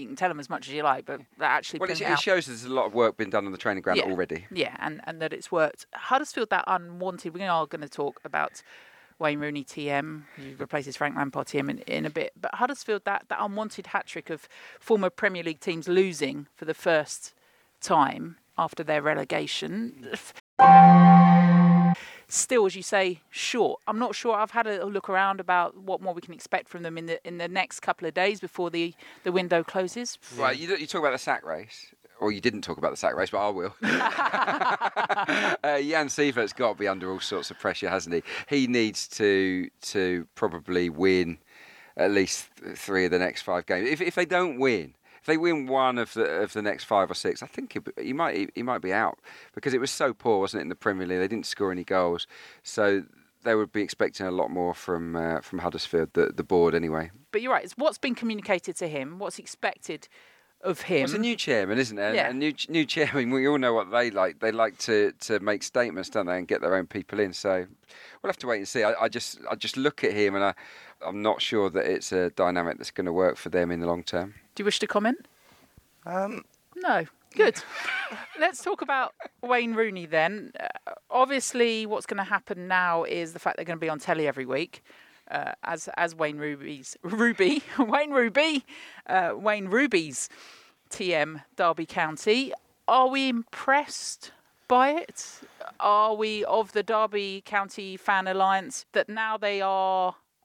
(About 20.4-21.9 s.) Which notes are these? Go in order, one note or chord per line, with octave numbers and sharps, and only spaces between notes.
F3 G5 C6 C#6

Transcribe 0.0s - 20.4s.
You can tell them as much as you like, but that actually well, it, it shows there's a lot of work been done on the training ground yeah. already. Yeah, and and that it's worked. Huddersfield that unwanted. We are going to talk about. Wayne Rooney TM, who replaces Frank Lampard TM in, in a bit. But Huddersfield, that, that unwanted hat trick of former Premier League teams losing for the first time after their relegation.